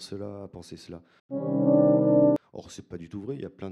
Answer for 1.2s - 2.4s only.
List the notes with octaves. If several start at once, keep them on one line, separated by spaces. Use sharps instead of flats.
C3 D#3 G3 C#4
D4
D4